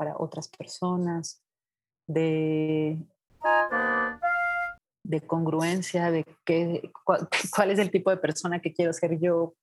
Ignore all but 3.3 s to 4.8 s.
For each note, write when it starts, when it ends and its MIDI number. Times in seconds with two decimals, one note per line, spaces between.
3.44 3.62 63
3.44 3.62 65
3.44 3.62 75
3.44 3.62 80
3.44 3.62 82
3.71 4.08 39
3.71 4.08 58
3.71 4.08 59
3.71 4.08 62
3.71 4.08 72
4.23 4.65 77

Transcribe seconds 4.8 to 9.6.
de congruencia, de qué, cuál, cuál, es el tipo de persona que quiero ser yo,